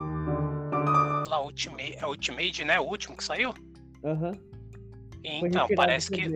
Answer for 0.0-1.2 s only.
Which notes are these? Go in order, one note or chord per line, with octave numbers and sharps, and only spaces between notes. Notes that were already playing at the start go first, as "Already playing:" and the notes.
Already playing: D#2 D6
D3
D3 D6
D#6
D6